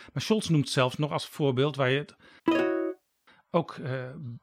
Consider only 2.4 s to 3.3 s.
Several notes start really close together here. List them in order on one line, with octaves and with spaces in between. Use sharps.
E4 D#5 C#5 F#4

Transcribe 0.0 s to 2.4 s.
Maar Scholz noemt zelfs nog als voorbeeld waar je het